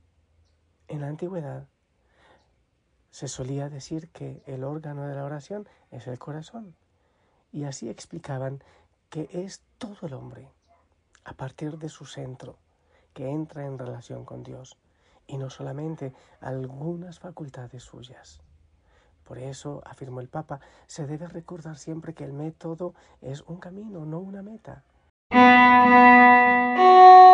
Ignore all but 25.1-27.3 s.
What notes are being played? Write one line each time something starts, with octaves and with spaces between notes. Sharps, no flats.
B3
B3
F#4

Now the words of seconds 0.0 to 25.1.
En la antigüedad se solía decir que el órgano de la oración es el corazón, y así explicaban que es todo el hombre, a partir de su centro, que entra en relación con Dios, y no solamente algunas facultades suyas. Por eso, afirmó el Papa, se debe recordar siempre que el método es un camino, no una meta.